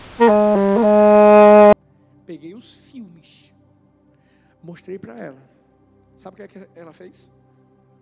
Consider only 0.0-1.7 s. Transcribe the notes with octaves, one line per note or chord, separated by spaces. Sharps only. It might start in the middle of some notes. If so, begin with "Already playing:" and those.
A#3
G#3
G3
A#3
G#3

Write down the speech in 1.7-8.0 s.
Peguei os filmes, mostrei para ela. Sabe o que, é que ela fez?